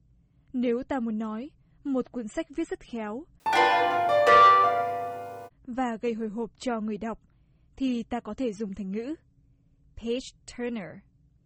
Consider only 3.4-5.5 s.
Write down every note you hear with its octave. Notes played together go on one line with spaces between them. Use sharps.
A5
D4 F4 B4 G5
F5
F5
D5
G4 B4 D5 F5
F5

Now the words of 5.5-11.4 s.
và gây hồi hộp cho người đọc, thì ta có thể dùng thành ngữ page turner.